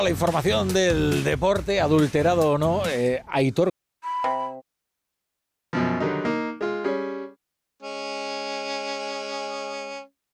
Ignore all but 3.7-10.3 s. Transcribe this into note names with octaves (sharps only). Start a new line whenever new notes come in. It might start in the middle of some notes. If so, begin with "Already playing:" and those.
B5
C3
F#2 B2 F3
D3 D#3 F#3 G3 D#4
A#3 D#4
G#3 F4
G3 C#4 G#4
G#3 C#4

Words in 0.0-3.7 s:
la información del deporte, adulterado o no. Eh, Aitor